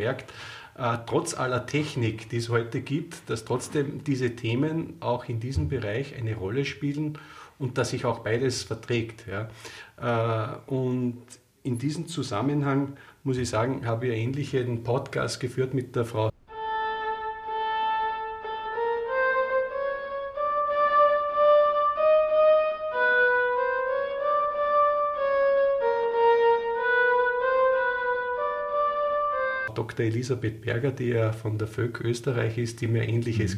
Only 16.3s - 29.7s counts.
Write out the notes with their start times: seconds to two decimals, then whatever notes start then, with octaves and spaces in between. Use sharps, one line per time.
16.52 A4
17.47 A4
18.43 A4
18.75 A#4
19.08 C5
19.72 C#5
20.36 D5
20.68 D5
21.32 D5
21.97 D#5
22.29 D#5
22.93 B4
23.57 C5
23.89 C#5
24.21 D5
24.53 D5
25.17 C#5
25.81 A#4
26.14 A#4
26.78 B4
27.41 C5
27.73 B4
28.37 D5
28.70 D5
29.34 C5